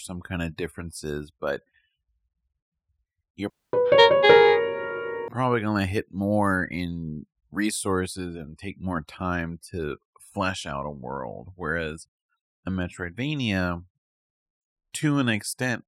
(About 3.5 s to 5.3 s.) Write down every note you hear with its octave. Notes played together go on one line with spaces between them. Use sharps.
B4
C#5
A#4
C#5
G#4
A#4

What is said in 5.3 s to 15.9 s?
probably going to hit more in resources and take more time to flesh out a world whereas a Metroidvania to an extent